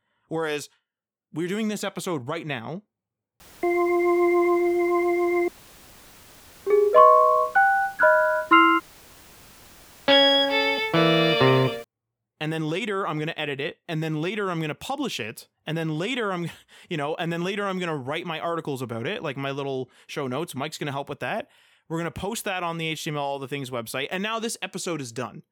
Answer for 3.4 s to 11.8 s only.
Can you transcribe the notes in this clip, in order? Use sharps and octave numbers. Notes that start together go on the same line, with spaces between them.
F4 C6
G4 G#4
B4 D#5 C6 C#6
G5 F#6
D#5 B5 F6 F#6 G#6
E4 C6 E6 F6 C7 F7
C#4 G#6
A4
E3 A#3 D5
C3